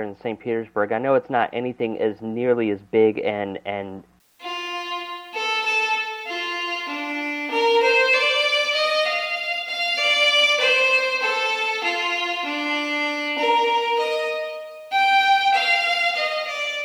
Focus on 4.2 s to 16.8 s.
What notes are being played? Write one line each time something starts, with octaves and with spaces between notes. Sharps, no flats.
F4
A4
A4
F4
D4
A#4
C5
D5
D#5
F5
F5
D5
C5
A4
F4
D4
A#4
D#5
G5
F5
D#5
D5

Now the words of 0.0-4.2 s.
in St. Petersburg, I know it's not anything as nearly as big and and